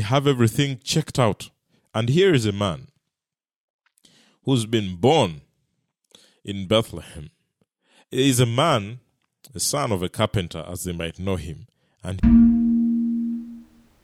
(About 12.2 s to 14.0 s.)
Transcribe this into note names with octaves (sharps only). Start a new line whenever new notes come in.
A#3 D#4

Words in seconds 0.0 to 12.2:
have everything checked out. And here is a man who's been born in Bethlehem. Is a man, a son of a carpenter, as they might know him, and